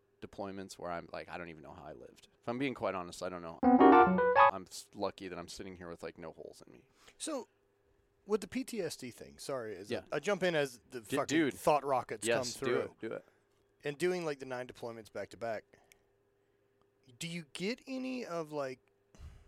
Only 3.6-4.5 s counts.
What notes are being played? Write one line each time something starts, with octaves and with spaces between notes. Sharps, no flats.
B3 C4
C#4 D#4 E4 F#4 G4 A#4
F4 A#4 F#5 A5 D6
F#3
B4
C#5 G#5 A5 B5 C#6 D#6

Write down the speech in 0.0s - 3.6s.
deployments where I'm like I don't even know how I lived. If I'm being quite honest, I don't know.